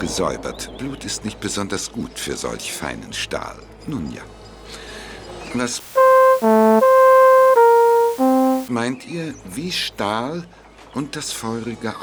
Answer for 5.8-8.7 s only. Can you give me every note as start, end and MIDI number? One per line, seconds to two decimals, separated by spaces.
5.96 6.35 72
6.42 6.81 57
6.81 7.53 72
7.56 8.12 70
8.19 8.62 60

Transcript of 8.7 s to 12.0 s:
meint ihr, wie Stahl und das feurige